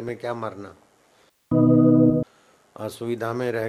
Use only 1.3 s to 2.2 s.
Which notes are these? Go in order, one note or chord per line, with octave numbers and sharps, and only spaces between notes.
B2 D#3 B3 D#4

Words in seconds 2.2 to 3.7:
असुविधा में रह